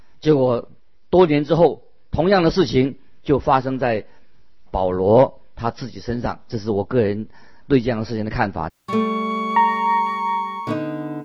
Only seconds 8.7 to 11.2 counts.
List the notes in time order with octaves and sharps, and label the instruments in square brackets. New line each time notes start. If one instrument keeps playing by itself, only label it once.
[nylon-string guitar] G3 A3 [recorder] C#6
[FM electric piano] A#5
[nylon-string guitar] D3 B3 D#4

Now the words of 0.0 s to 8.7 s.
结果多年之后，同样的事情就发生在保罗他自己身上。这是我个人对这样的事情的看法。